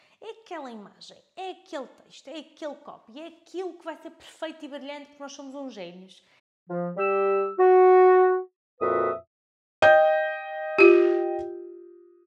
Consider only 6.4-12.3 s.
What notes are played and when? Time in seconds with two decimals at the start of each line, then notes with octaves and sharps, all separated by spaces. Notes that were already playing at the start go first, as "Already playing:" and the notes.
6.69 F3
6.97 G3 G4 E6
7.59 F#4
8.80 F2 A#2 F#4 B4 E5 D#6
9.82 D#5 G5 G6
10.79 F4 G4